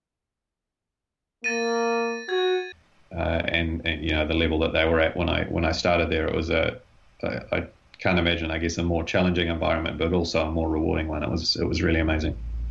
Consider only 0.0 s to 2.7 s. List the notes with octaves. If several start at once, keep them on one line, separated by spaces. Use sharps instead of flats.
A#3 A6 A#6 D#7
F#4 G#6